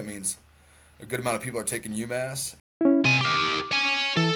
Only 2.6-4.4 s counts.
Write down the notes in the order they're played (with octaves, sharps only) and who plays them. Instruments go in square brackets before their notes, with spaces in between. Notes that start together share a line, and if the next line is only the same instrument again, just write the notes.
[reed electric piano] C#4 E4
[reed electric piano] C3 [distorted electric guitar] F4 G#5
[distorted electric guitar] G4 A#4 [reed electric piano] D6
[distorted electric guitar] C#5 G#5
[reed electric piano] E3 [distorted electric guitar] A4